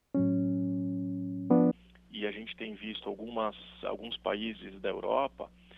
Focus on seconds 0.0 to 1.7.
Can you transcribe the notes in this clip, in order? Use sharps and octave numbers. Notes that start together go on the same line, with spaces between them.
A2 F#3 C#4
F3 B3 D4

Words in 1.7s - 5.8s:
e a gente tem visto algumas, alguns países da Europa